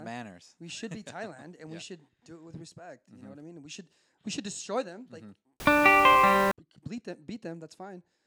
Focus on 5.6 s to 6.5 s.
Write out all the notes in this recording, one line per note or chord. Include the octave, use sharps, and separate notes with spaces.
D4
G4
C5
G3